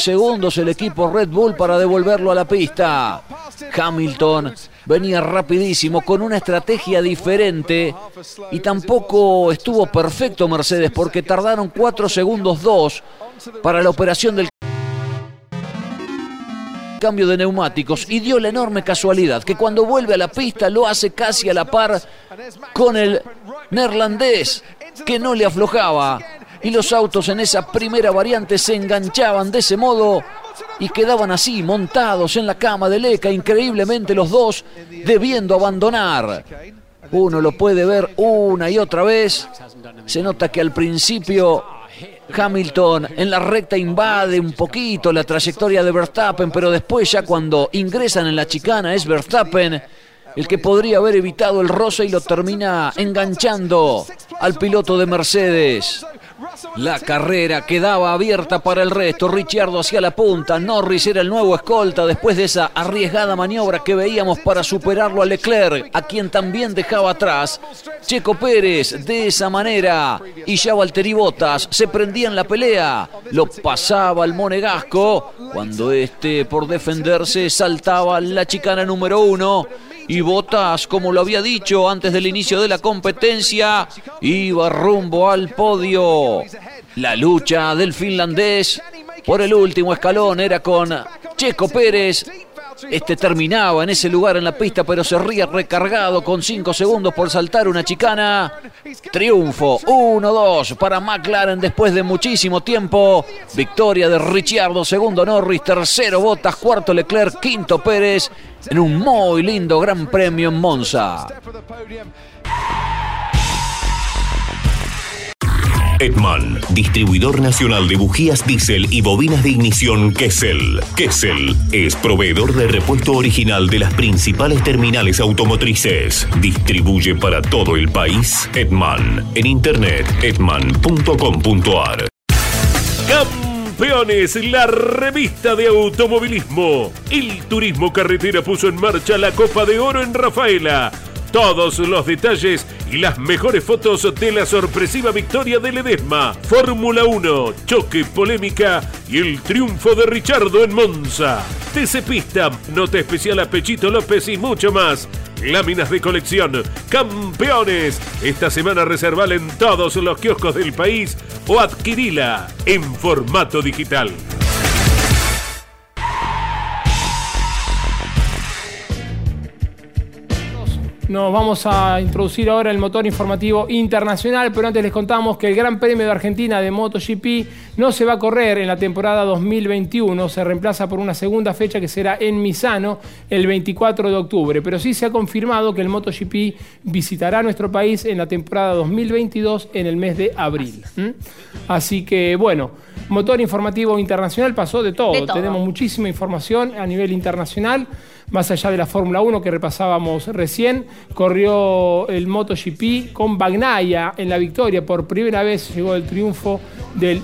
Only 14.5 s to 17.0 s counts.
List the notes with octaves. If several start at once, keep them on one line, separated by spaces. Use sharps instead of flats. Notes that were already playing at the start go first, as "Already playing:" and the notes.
A2 C3
C#3 F3
D#3 F#3
F3 A3
F#3 A#3
A3 C4
D#4 F#4
C#4 F4
C4 D#4
C4
A#3
A3 C4
C4
F#3 A#3